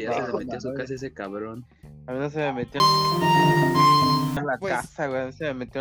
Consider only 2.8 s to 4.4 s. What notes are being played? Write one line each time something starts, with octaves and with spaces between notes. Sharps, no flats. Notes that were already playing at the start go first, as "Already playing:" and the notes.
Already playing: D#3 G3 C6
F3
D#3 G3 A#5
D3 F3
D#3
D3 F3
C3 D#3
D3 C6
C3 D#3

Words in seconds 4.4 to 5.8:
en la Pues- casa, güey. A mí se me metió